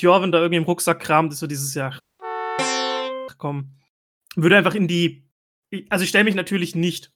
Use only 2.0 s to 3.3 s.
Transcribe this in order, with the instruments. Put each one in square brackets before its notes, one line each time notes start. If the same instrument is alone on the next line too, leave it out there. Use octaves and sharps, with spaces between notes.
[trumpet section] F#4 A4
[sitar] C4